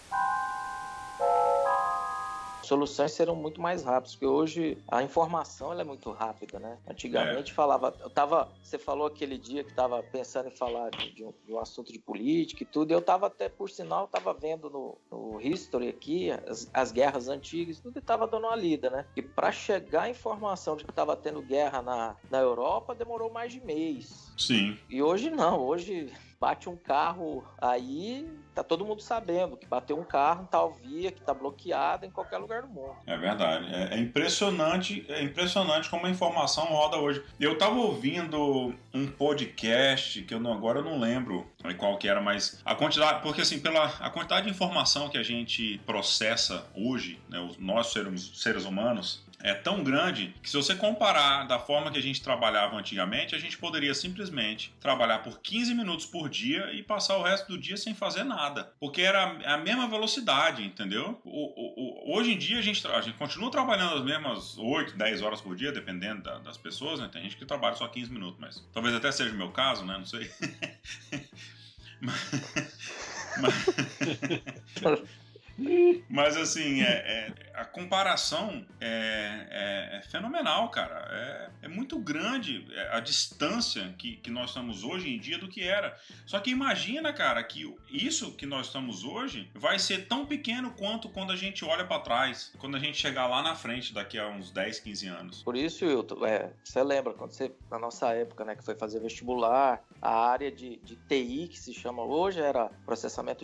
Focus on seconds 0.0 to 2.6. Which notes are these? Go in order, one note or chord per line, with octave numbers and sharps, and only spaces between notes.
G5 G#5 B5 C6 F#6 G6
B4 C#5 F5 G#5 A5 E6
G5 B5 C6 D#6 G#6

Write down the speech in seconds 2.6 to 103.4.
soluções serão muito mais rápidas, porque hoje a informação é muito rápida, né? Antigamente é. falava, eu tava, você falou aquele dia que estava pensando em falar de, de, um, de um assunto de política e tudo, tudo. Eu estava até, por sinal, estava vendo no, no, History aqui as, as guerras antigas, tudo e estava dando uma lida, né? E para chegar a informação de que estava tendo guerra na, na Europa, demorou mais de mês. Sim. E hoje não, hoje bate um carro aí, tá todo mundo sabendo que bateu um carro em tal via que tá bloqueada em qualquer lugar do mundo. É verdade. É, é, impressionante, é impressionante como a informação roda hoje. Eu tava ouvindo um podcast que eu não, agora eu não lembro qual que era, mas a quantidade, porque assim, pela a quantidade de informação que a gente processa hoje, né, nós seres, seres humanos, é tão grande que se você comparar da forma que a gente trabalhava antigamente, a gente poderia simplesmente trabalhar por 15 minutos por dia e passar o resto do dia sem fazer nada, porque era a mesma velocidade, entendeu? O, o, o, hoje em dia a gente, a gente continua trabalhando as mesmas 8, 10 horas por dia, dependendo da, das pessoas, né? Tem gente que trabalha só 15 minutos, mas talvez até seja o meu caso, né? Não sei. mas, mas... Mas assim, é, é, a comparação é, é, é fenomenal, cara. É, é, muito grande a distância que, que nós estamos hoje em dia do que era. Só que imagina, cara, que isso que nós estamos hoje vai ser tão pequeno quanto quando a gente olha para trás, quando a gente chegar lá na frente daqui a uns 10, 15 anos. Por isso, Wilton, é, você lembra quando você, na nossa época, né, que foi fazer vestibular, a área de, de TI, que se chama hoje, era processamento